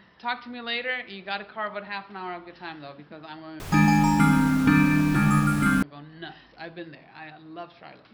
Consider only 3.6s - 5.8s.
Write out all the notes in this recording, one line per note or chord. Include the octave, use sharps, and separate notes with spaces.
D#3 G#3 D4 G#5
G#5
A#5
D#3 G3 C4 F6
D#3 G3 D4
D3 G#3 D4 F6
D#6
F6
G3 C4 F6